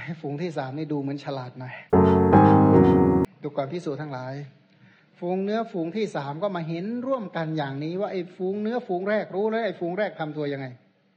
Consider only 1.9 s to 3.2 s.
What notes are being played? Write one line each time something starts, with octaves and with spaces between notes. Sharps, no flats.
F#2 C#3 F#3 A3
G#2 D#3 G3 C4 G#5
E2 C#3 F#3 A#3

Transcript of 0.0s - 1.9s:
ฝูงที่สามนี่ดูเหมือนฉลาดหน่อย